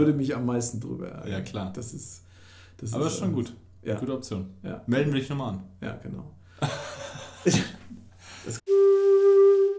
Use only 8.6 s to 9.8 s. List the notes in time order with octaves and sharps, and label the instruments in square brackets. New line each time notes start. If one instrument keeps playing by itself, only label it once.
[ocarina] G4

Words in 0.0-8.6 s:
würde mich am meisten drüber ärgern. Ja, klar. Das ist. Das Aber ist schon gut. Ja, Gute Option. ja, Melden wir dich nochmal an. ja, genau. das